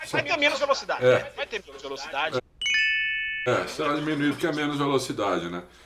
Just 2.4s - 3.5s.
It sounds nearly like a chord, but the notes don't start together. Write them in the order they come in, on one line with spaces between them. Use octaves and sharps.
F#7 C#7 D#7 A6 E7